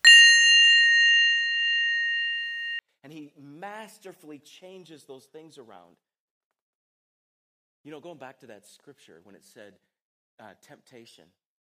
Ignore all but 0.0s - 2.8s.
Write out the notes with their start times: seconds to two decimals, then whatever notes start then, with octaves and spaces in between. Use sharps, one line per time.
0.05 A#6 F7